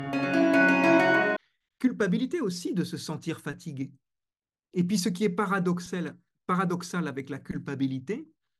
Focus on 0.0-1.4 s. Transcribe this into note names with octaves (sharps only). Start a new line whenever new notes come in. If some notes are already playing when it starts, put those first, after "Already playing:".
Already playing: C#3
C#4
F#3
E4
F#3 C#4
C#4
C#3 E4
F#4
G#3